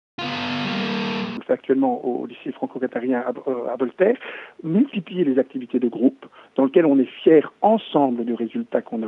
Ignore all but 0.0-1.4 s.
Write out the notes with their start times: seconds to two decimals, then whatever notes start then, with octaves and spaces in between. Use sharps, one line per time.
0.19 B3 F4
0.64 G3 A#3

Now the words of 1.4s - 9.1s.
le fait actuellement au lycée franco-qatarien à, euh, à, Voltaire, multiplier les activités de groupe dans lesquelles on est fier ensemble du résultat qu'on a